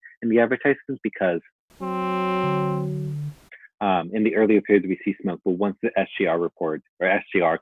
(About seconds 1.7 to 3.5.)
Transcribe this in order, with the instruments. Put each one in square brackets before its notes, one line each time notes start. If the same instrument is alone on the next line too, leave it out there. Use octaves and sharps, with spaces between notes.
[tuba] F#3 [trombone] C4
[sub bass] D3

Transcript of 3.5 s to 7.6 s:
um, in the earlier periods we see smoke, but once the SGR report or SGR